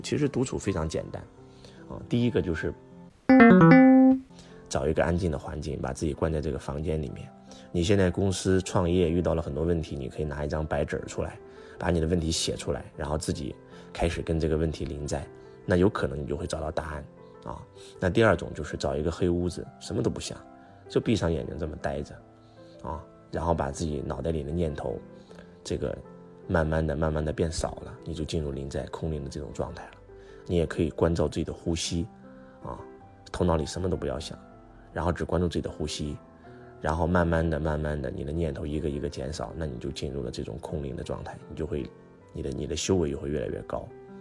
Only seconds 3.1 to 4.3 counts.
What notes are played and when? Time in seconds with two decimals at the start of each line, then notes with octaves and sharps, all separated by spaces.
3.29 C4
3.40 A#3
3.50 F#3
3.61 E3
3.71 C4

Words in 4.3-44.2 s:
找一个安静的环境，把自己关在这个房间里面。你现在公司创业遇到了很多问题，你可以拿一张白纸出来，把你的问题写出来，然后自己开始跟这个问题临在，那有可能你就会找到答案啊。那第二种就是找一个黑屋子，什么都不想，就闭上眼睛这么待着。啊，然后把自己脑袋里的念头，这个慢慢的、慢慢的变少了，你就进入临在空灵的这种状态了。你也可以关照自己的呼吸，啊，头脑里什么都不要想，然后只关注自己的呼吸，然后慢慢的、慢慢的，你的念头一个一个减少，那你就进入了这种空灵的状态，你就会，你的你的修为也会越来越高，